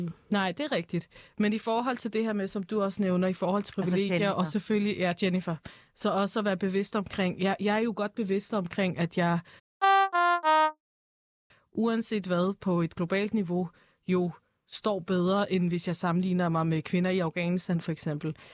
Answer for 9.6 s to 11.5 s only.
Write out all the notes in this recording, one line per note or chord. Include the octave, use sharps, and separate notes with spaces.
G4
F4
D#4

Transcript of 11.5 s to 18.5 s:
uanset hvad på et globalt niveau, jo står bedre, end hvis jeg sammenligner mig med kvinder i Afghanistan for eksempel.